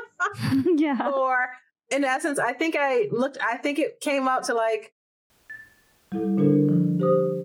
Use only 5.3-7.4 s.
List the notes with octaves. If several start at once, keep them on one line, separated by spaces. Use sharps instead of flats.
A6
G3 E4 A4
D3 D4 A4 A#4
F3
G4 C5 D#6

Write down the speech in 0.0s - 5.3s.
yeah. or in essence, I think I looked, I think it came out to like,